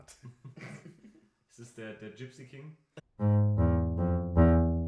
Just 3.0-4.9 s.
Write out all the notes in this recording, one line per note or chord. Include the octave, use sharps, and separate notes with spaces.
G#2
E2
F2
E2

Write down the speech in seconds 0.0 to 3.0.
hat. Ist das der, der Gypsy King?